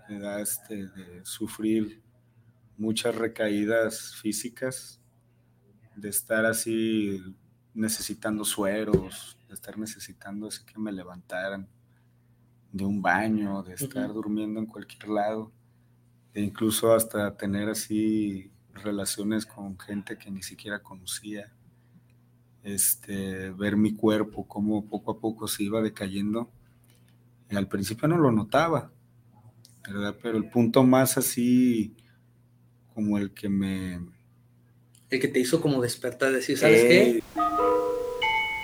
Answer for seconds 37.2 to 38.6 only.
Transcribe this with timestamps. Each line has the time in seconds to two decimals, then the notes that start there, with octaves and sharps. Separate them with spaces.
37.36 D#4 F5 D#6
37.58 G#4 A#4 B4 B5
38.22 A5 C7 C#7 F#7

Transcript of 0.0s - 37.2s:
Este, de sufrir muchas recaídas físicas, de estar así necesitando sueros, de estar necesitando así que me levantaran de un baño, de estar durmiendo en cualquier lado, e incluso hasta tener así relaciones con gente que ni siquiera conocía, este, ver mi cuerpo, cómo poco a poco se iba decayendo. Y al principio no lo notaba, ¿verdad? Pero el punto más así como el que me... El que te hizo como despertar, decir, ¿sabes qué?